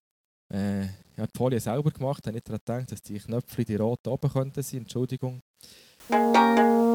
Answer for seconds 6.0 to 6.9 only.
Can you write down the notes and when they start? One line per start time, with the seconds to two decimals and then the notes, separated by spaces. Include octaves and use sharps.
6.11 G#3 A#3
6.34 C#4 G4 A#4
6.57 G#3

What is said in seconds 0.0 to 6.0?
Äh, ich habe die Folie selber gemacht, habe nicht daran gedacht, dass die Knöpfe, die roten oben könnten sein, Entschuldigung.